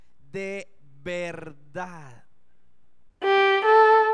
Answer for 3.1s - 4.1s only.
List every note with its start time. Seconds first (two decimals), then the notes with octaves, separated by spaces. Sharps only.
3.24 G4
3.65 A4